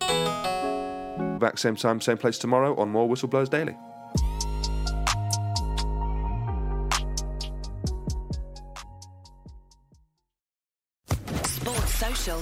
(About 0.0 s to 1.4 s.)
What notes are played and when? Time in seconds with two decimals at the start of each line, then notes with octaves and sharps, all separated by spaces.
0.01 F#4
0.08 E3 B3 E4 G#4 E5
0.26 G#3
0.44 F#3
0.62 C#4 G#4 E5
1.17 E3 G#3 C#4 F#4 C#5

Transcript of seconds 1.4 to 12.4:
back same time, same place tomorrow on more Whistleblowers Daily.